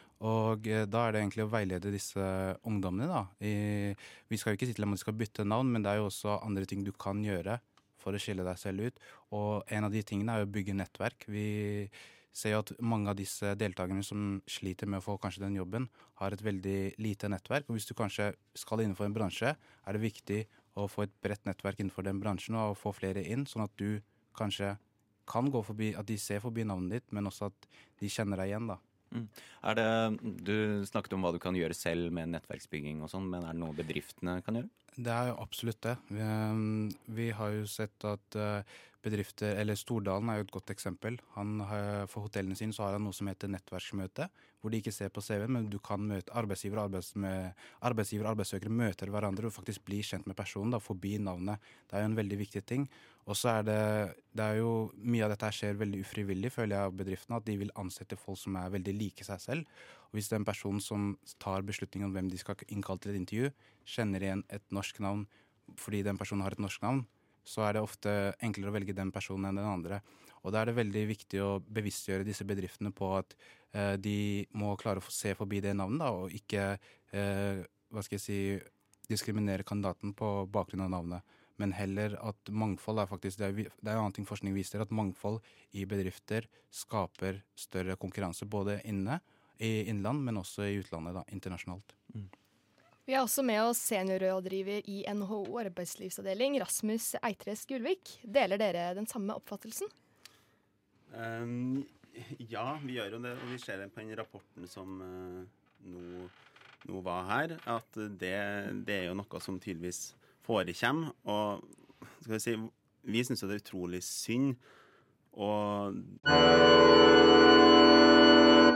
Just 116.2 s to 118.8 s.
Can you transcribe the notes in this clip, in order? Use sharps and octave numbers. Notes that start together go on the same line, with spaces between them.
E2 D3 F#6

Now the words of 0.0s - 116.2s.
Og da er det egentlig å veilede disse ungdommene. da. I, vi skal jo ikke si til dem at de skal bytte navn, men det er jo også andre ting du kan gjøre for å skille deg selv ut. Og en av de tingene er å bygge nettverk. Vi ser jo at mange av disse deltakerne som sliter med å få kanskje den jobben, har et veldig lite nettverk. Og hvis du kanskje skal innenfor en bransje, er det viktig å få et bredt nettverk innenfor den bransjen og få flere inn, sånn at du kanskje kan gå forbi, at de ser forbi navnet ditt, men også at de kjenner deg igjen, da. Mm. Det, du snakket om hva du kan gjøre selv med nettverksbygging og sånn, men er det noe bedriftene kan gjøre? Det er jo absolutt det. Vi, vi har jo sett at eh, bedrifter, eller Stordalen er jo et godt eksempel. Har, for hotellene sine så har han noe som heter nettverksmøte, hvor de ikke ser på CV-en, men du kan møte arbeidsgiver og arbeids arbeidsgiver, arbeidssøkere møter hverandre og faktisk blir kjent med personen da, forbi navnet. Det er jo en veldig viktig ting. Og så er det, det er jo Mye av dette skjer veldig ufrivillig, føler jeg, av bedriftene. At de vil ansette folk som er veldig like seg selv. Og hvis den personen som tar beslutningen om hvem de skal innkalle til et intervju, kjenner igjen et norsk navn fordi den personen har et norsk navn, så er det ofte enklere å velge den personen enn den andre. Og da er det veldig viktig å bevisstgjøre disse bedriftene på at eh, de må klare å se forbi det navnet, da, og ikke eh, hva skal jeg si, diskriminere kandidaten på bakgrunn av navnet. Men heller at mangfold er faktisk Det er, en annen ting forskning viser, at mangfold i bedrifter skaper større konkurranse både inne i innland, men også i utlandet, da, internasjonalt. Mm. Vi har også med oss seniorrådgiver i NHO arbeidslivsavdeling, Rasmus Eitres Gulvik. Deler dere den samme oppfattelsen? Um, ja, vi gjør jo det. Og vi ser det på den rapporten som uh, nå, nå, var her, at det, det, er jo noe som tydeligvis forekommer. Og skal vi si, vi syns jo det er utrolig synd. Og